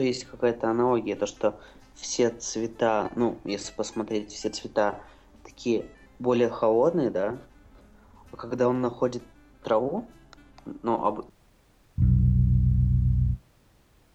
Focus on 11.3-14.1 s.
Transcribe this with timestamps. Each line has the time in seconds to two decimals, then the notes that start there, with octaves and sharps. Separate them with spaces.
11.98 F1 B1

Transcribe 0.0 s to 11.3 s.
есть какая-то аналогия, то что все цвета, ну, если посмотреть, все цвета такие более холодные, да, а когда он находит траву, ну, об-